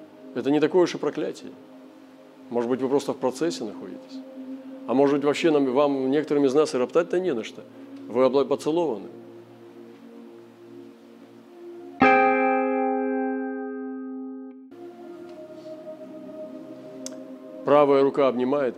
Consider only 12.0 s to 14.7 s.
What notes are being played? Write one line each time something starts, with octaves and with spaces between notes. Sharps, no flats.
C4 G#4 C5 G5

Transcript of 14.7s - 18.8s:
Правая рука обнимает